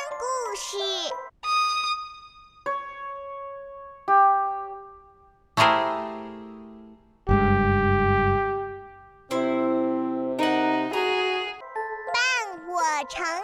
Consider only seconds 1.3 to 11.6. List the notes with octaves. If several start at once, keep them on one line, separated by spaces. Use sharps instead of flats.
D#6
C#5
G4
A3 E4 G4 G#4 A#4 C5
F#1 G2 G#3 G4
C3 C4 E4 C5
D#4 A#4 F#5
F#4 G#4 A#5